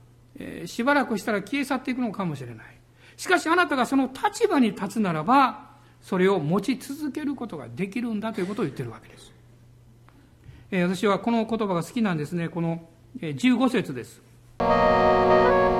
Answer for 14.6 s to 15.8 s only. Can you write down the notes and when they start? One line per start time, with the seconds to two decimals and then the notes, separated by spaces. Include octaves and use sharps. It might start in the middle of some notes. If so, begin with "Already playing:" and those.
Already playing: B2 F#3 A#3
14.69 D#5
15.30 D#5
15.44 B4
15.49 C#5